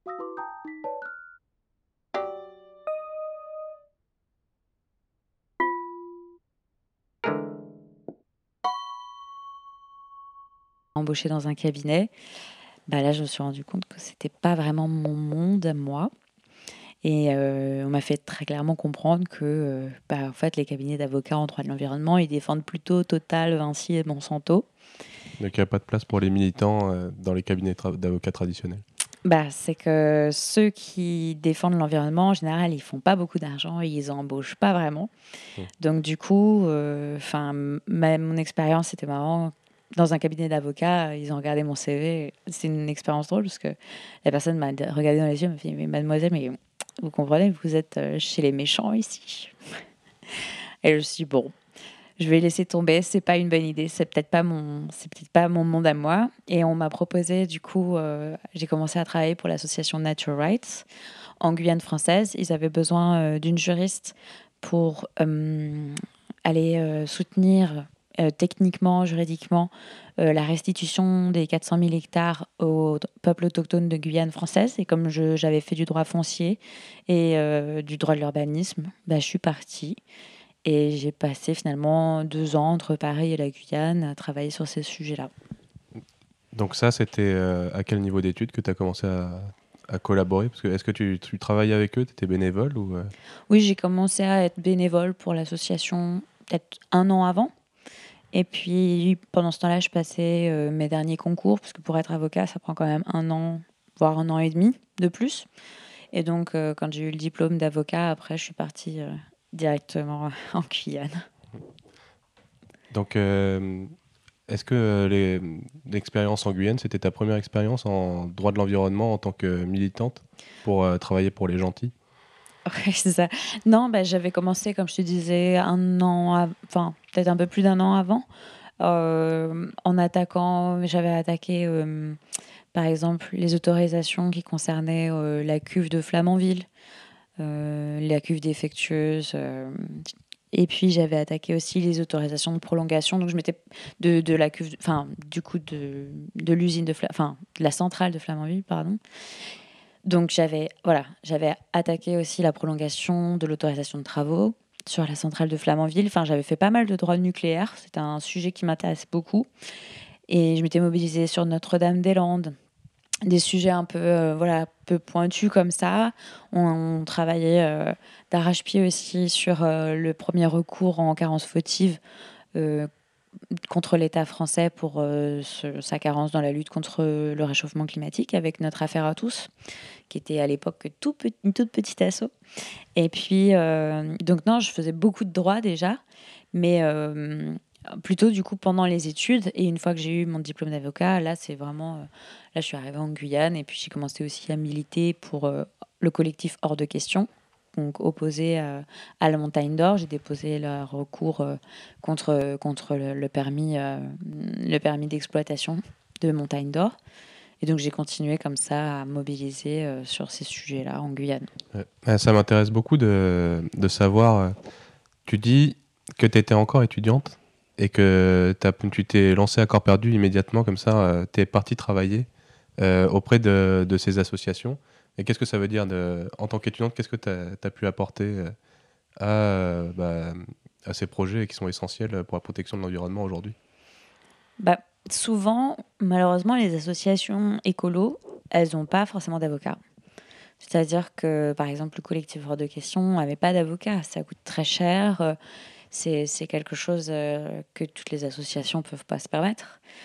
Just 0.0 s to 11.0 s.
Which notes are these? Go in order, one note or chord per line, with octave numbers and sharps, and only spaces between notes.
F#4 F5 D#6 E6 A#6
E4 F#4 B4 C6 D6
G5 A5 A#5 D#6 G6
D#4 B6
B4 C#5 D5 A5
F6 F#6
F#3 G4 D5
D#5 D#6
F4
D3 E3 G#3 A3 G#4 A#4
F#5 B5 C#6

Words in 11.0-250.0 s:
embaucher dans un cabinet, bah là, je me suis rendu compte que c'était pas vraiment mon monde moi. Et euh, on m'a fait très clairement comprendre que euh, bah, en fait, les cabinets d'avocats en droit de l'environnement, ils défendent plutôt Total, Vinci et Monsanto. Donc il n'y a pas de place pour les militants dans les cabinets d'avocats traditionnels bah, c'est que ceux qui défendent l'environnement, en général, ils font pas beaucoup d'argent et ils embauchent pas vraiment. Mmh. Donc, du coup, euh, enfin, mon expérience, c'était marrant. Dans un cabinet d'avocats, ils ont regardé mon CV. C'est une expérience drôle parce que la personne m'a regardé dans les yeux m'a dit Mais mademoiselle, mais vous comprenez, vous êtes euh, chez les méchants ici? et je me suis dit Bon, je vais laisser tomber, c'est pas une bonne idée, c'est peut-être pas mon, c'est peut-être pas mon monde à moi. Et on m'a proposé, du coup, euh, j'ai commencé à travailler pour l'association Natural Rights en Guyane française. Ils avaient besoin euh, d'une juriste pour euh, aller soutenir techniquement, juridiquement, la restitution des 400 000 hectares au peuple autochtone de Guyane française. Et comme j'avais fait du droit foncier et du droit de l'urbanisme, bah, je suis partie. Et j'ai passé finalement deux ans entre Paris et la Guyane à travailler sur ces sujets-là. Donc ça, c'était euh, à quel niveau d'études que tu as commencé à, collaborer? Parce que est-ce que tu, tu travaillais avec eux Tu étais bénévole ou euh? Oui, j'ai commencé à être bénévole pour l'association peut-être un an avant. Et puis pendant ce temps-là, je passais euh, mes derniers concours, parce que pour être avocat, ça prend quand même un an, voire un an et demi de plus. Et donc, quand j'ai eu le diplôme d'avocat, après, je suis partie directement en Guyane. Donc, euh, est-ce que l'expérience en Guyane, c'était ta première expérience en droit de l'environnement en tant que militante pour euh, travailler pour les gentils? Oui, c'est ça. Non, bah, j'avais commencé, comme je te disais, un an, enfin, peut-être un peu plus d'un an avant, euh, en attaquant, j'avais attaqué Par exemple, les autorisations qui concernaient la cuve de Flamanville, la cuve défectueuse. et puis j'avais attaqué aussi les autorisations de prolongation. Donc je m'étais de, de, la enfin du coup de, de l'usine de, enfin de la centrale de Flamanville, pardon. Donc j'avais voilà, j'avais attaqué aussi la prolongation de l'autorisation de travaux sur la centrale de Flamanville. Enfin, j'avais fait pas mal de droits nucléaires. C'était un sujet qui m'intéresse beaucoup. Et je m'étais mobilisée sur Notre-Dame-des-Landes. Des sujets un peu, euh, voilà, peu pointus comme ça. On, travaillait euh, d'arrache-pied aussi sur euh, le premier recours en carence fautive contre l'État français pour euh, sa carence dans la lutte contre le réchauffement climatique avec notre affaire à tous, qui était à l'époque tout une toute petite asso. Et puis, euh, donc non, je faisais beaucoup de droits déjà, mais euh, plutôt du coup pendant les études. Et une fois que j'ai eu mon diplôme d'avocat, là, c'est vraiment. là, je suis arrivée en Guyane et puis j'ai commencé aussi à militer pour le collectif Hors de question, donc opposé à, la montagne d'or. J'ai déposé le recours euh, contre, contre le, permis, euh, le permis d'exploitation de montagne d'or. Et donc j'ai continué comme ça à mobiliser euh, sur ces sujets-là en Guyane. Ça m'intéresse beaucoup de, de, savoir, tu dis que tu étais encore étudiante? Et que tu t'es lancé à corps perdu immédiatement, comme ça, tu es parti travailler auprès de, ces associations. Et qu'est-ce que ça veut dire en tant qu'étudiante Qu'est-ce que tu as, pu apporter euh, à, euh, bah, à, ces projets qui sont essentiels pour la protection de l'environnement aujourd'hui? Bah, Souvent, malheureusement, les associations écolo, elles n'ont pas forcément d'avocat. C'est-à-dire que, par exemple, le collectif hors de question n'avait pas d'avocat. Ça coûte très cher. Euh, c'est quelque chose que toutes les associations peuvent pas se permettre.